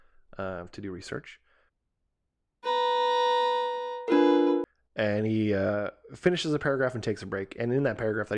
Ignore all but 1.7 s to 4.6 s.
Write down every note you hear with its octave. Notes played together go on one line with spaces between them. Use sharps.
B4 A#5
D4 F4 A#4 B4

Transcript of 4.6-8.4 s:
And he uh, finishes a paragraph and takes a break, and in that paragraph that